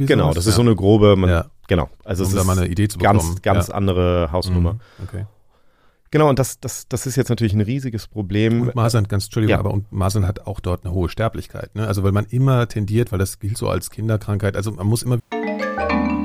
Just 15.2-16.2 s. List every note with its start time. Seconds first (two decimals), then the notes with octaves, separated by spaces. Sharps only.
15.32 A#3 D4 A4 F5
15.43 G#3 D#5
15.59 C5 C#5 D6 G#6 A6
15.78 D#2 A#4 D5 D#5 C#6
15.89 F#3 G#3 A3 B3 C4 D4
16.05 B3 D4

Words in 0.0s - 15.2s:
so. Genau, sowas? das ist ja. so eine grobe, man, ja. genau. Also um es da mal eine Idee zu bekommen. Ganz, ganz ja. andere Hausnummer. Mhm. Okay. Genau, und das, das, das ist jetzt natürlich ein riesiges Problem. Und Masern, ganz Entschuldigung, ja. aber und Masern hat auch dort eine hohe Sterblichkeit. Ne? Also weil man immer tendiert, weil das gilt so als Kinderkrankheit, also man muss immer